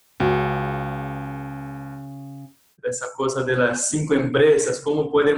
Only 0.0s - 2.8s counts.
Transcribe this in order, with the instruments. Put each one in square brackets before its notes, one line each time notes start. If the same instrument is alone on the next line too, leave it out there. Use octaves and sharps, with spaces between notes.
[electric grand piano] C#2 [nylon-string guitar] C#3 F#4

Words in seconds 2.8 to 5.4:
dessa coisa das cinco empresas, como podem